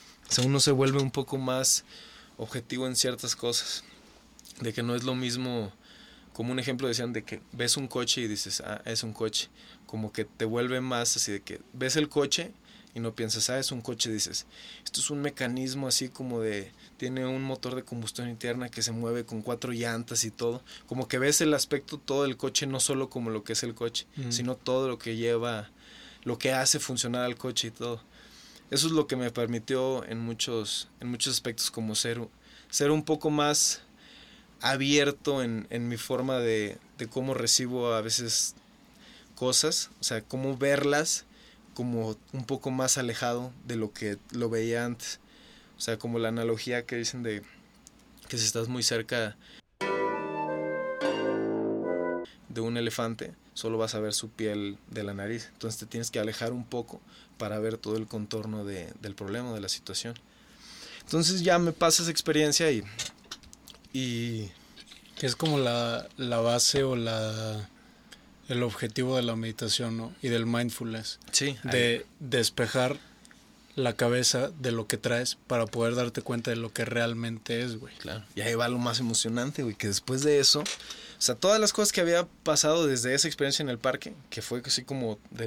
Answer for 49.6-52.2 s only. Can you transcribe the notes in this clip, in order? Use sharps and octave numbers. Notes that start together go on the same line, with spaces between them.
A1 G3 B4
D#2 A5
C5
A1 D4 A#5
F2 B4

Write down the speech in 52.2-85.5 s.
de un elefante, solo vas a ver su piel de la nariz. Entonces te tienes que alejar un poco para ver todo el contorno de, del problema, de la situación. Entonces ya me pasa esa experiencia y... y que es como la, la base o la el objetivo de la meditación ¿no? y del mindfulness. Sí. De despejar la cabeza de lo que traes para poder darte cuenta de lo que realmente es, güey. Claro. Y ahí va lo más emocionante, güey, que después de eso, o sea, todas las cosas que había pasado desde esa experiencia en el parque, que fue así como de